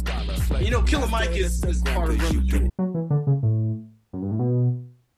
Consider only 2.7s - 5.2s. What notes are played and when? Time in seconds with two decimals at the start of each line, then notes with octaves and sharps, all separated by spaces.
2.79 F#3
2.94 E3
3.10 D3
3.27 C#3
3.43 A2
4.13 F#2
4.22 G2
4.31 A2
4.39 B2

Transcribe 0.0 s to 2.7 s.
Pharrell. You know, Killer Mike is- is part of Run the You can